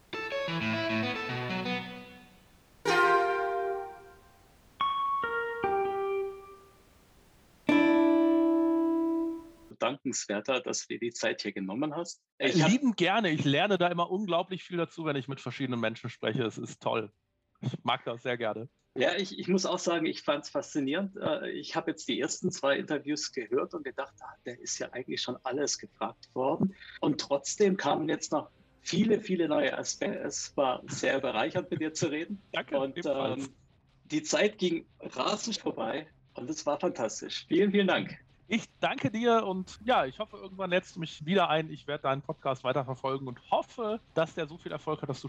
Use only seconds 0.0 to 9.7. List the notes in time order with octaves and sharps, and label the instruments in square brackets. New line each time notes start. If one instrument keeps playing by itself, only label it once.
[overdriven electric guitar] A4
C#5
E3
A2
E4
A2
B3
A4
B2
F#3
B3
[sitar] F4 G4 A#4
[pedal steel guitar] C#6
A#4
G4
G4
[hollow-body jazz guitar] D4 E4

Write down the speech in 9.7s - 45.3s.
dankenswerter, dass du dir die Zeit hier genommen hast. Ich Lieben gerne. Ich lerne da immer unglaublich viel dazu, wenn ich mit verschiedenen Menschen spreche. Es ist toll. Ich mag das sehr gerne. Ja, ich, ich muss auch sagen, ich fand es faszinierend. Äh, ich habe jetzt die ersten zwei Interviews gehört und gedacht, ah, der ist ja eigentlich schon alles gefragt worden. Und trotzdem kamen jetzt noch viele, viele neue Aspekte. Es war sehr bereichernd, mit dir zu reden. Danke. Und ähm, die Zeit ging rasend vorbei und es war fantastisch. Vielen, vielen Dank. Ich danke dir und ja, ich hoffe, irgendwann lädst du mich wieder ein. Ich werde deinen Podcast weiterverfolgen und hoffe, dass der so viel Erfolg hat, dass du